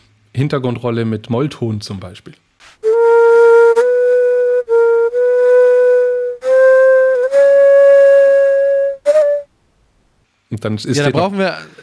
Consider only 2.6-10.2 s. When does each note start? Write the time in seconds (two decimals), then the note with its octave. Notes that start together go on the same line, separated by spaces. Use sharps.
2.84 A4
2.93 A#4
3.76 A#4
3.81 B4
4.68 A#4
5.12 B4
6.43 C5
7.15 B4
7.24 C5
7.31 C#5
9.06 D5
9.13 D#5
9.22 D5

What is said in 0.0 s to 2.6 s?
Hintergrundrolle mit Mollton zum Beispiel.